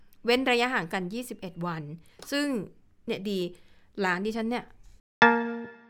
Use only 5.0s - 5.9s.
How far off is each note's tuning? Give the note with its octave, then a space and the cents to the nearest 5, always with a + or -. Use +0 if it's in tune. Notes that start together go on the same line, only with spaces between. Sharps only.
A#3 +0 A5 -20